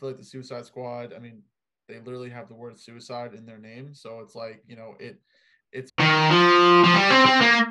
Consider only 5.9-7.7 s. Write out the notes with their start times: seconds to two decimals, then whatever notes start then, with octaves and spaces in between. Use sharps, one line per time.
5.99 D#3
6.31 F3
6.84 F3
6.94 G3
7.10 C4
7.26 C4
7.41 A#3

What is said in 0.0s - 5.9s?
feel like the Suicide Squad. I mean, they literally have the word suicide in their name, so it's like you know, it it's